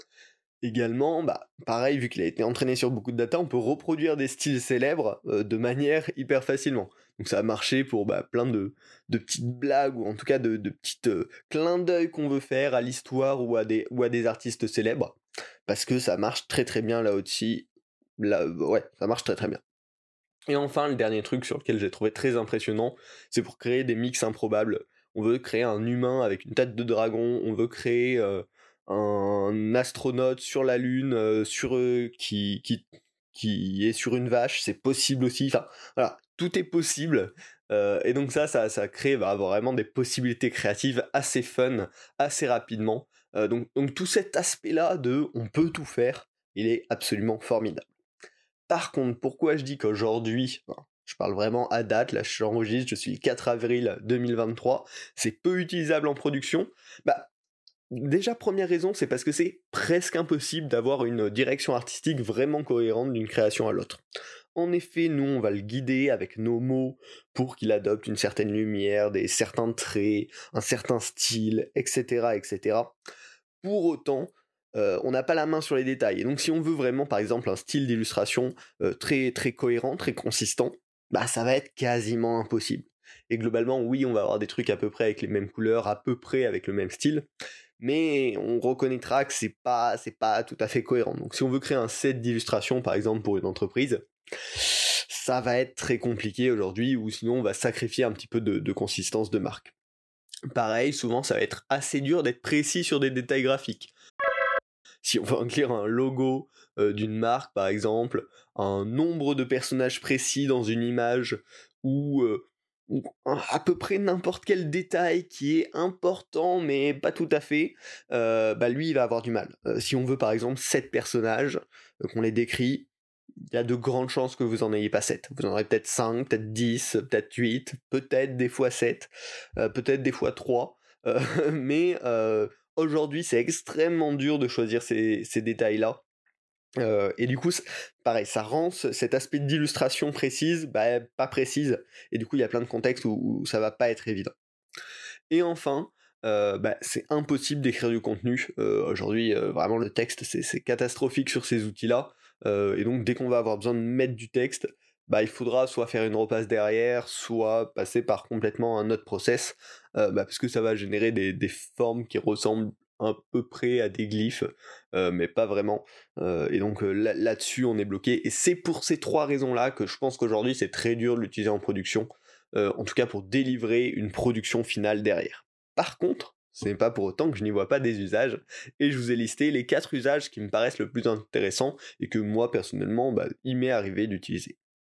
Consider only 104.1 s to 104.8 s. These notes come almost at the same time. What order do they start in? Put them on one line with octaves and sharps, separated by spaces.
C#5 E5 C5